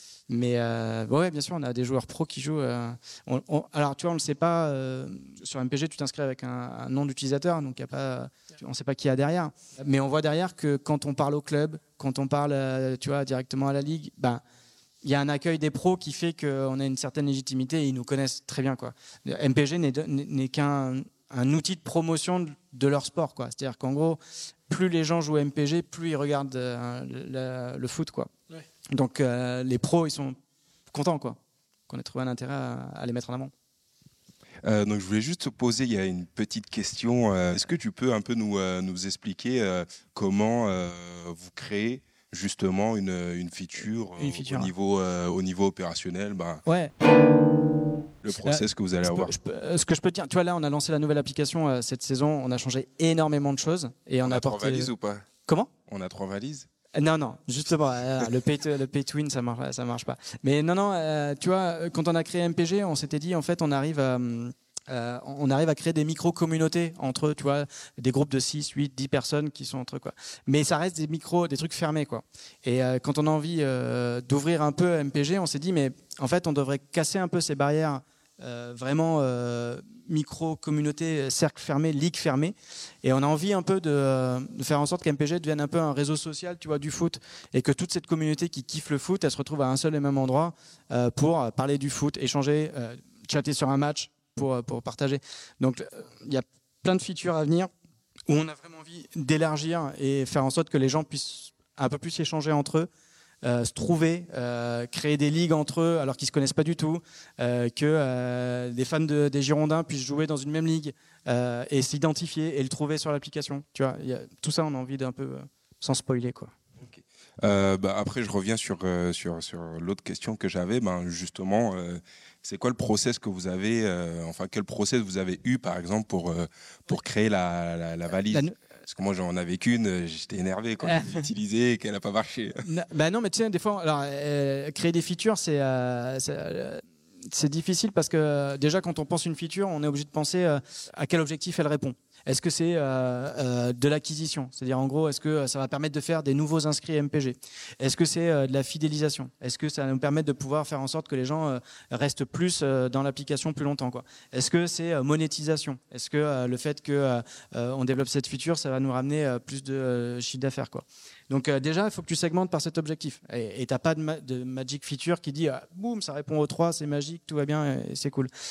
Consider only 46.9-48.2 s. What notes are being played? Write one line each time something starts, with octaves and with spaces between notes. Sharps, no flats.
D3 D#3 A#3 D4 B4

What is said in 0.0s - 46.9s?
Mais euh, ouais, bien sûr, on a des joueurs pros qui jouent. euh, alors, tu vois, on ne le sait pas. euh, sur MPG, tu t'inscris avec un, nom d'utilisateur, donc y a pas, on ne sait pas qui y a derrière. Mais on voit derrière que quand on parle au club, quand on parle, euh, tu vois, directement à la ligue, ben il y a un accueil des pros qui fait qu'on a une certaine légitimité et ils nous connaissent très bien. Quoi. MPG n'est qu'un un outil de promotion de, leur sport. quoi. C'est-à-dire qu'en gros, plus les gens jouent à MPG, plus ils regardent euh, le, foot. Quoi. Ouais. Donc euh, les pros, ils sont contents quoi, qu'on ait trouvé un intérêt à, à les mettre en avant. Euh, donc je voulais juste te poser, il y a une petite question. Euh, Est-ce que tu peux un peu nous, euh, nous expliquer euh, comment euh, vous créez justement une, une feature, Une euh, feature. au niveau euh, au niveau opérationnel, bah, Ouais.